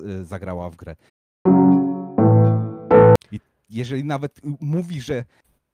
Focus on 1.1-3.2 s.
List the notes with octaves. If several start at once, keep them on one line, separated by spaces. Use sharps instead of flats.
C#3 F#3
A2 E3
A2 E3 A4 B4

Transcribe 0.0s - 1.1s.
y, zagrała w grę.